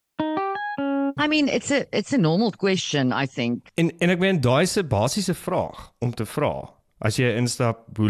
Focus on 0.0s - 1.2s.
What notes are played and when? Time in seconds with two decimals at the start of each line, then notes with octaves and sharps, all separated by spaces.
0.20 D#4
0.37 G4
0.55 G#5
0.78 C#4